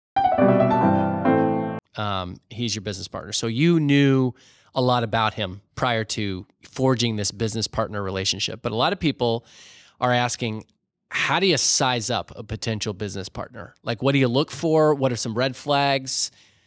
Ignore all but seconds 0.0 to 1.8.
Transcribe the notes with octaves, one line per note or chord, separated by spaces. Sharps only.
G5
F#5
E5
C2 B2 G3 D5
E5
E5
A5
G2 E3 G3 C4
A2 E3 A3 C4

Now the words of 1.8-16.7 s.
Um, he's your business partner, so you knew a lot about him prior to forging this business partner relationship. But a lot of people are asking, how do you size up a potential business partner? Like, what do you look for? What are some red flags?